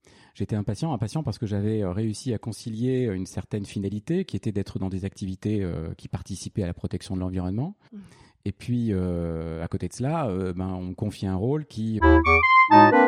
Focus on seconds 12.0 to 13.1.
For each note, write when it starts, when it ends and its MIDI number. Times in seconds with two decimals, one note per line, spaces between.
12.01 12.16 39
12.01 12.16 64
12.25 12.36 40
12.25 12.36 85
12.25 12.36 86
12.43 12.63 84
12.70 12.86 45
12.70 12.86 56
12.70 12.86 63
12.70 12.86 66
12.70 12.86 75
12.70 12.86 81
12.91 13.04 58
12.91 13.04 60
12.91 13.04 62
12.91 13.04 70
12.91 13.04 71